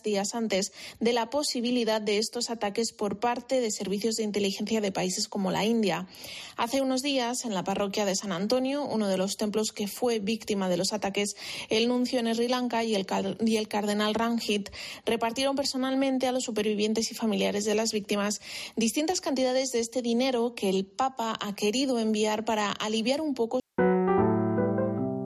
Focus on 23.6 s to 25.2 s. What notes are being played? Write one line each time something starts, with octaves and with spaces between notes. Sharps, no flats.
F#3 B4
G4
A2 A4
G3 B4
C5
C3 E5